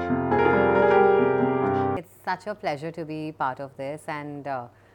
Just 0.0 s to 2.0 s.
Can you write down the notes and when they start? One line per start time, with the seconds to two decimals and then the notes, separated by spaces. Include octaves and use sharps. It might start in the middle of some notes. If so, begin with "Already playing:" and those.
Already playing: F2 F4
0.10 C3
0.31 F2 G#4
0.39 A#4
0.45 F4 G#4
0.53 G3
0.75 G3 A#4
0.82 G#4
0.90 G4 A#4
0.96 G3
1.19 C3
1.40 C3
1.62 G2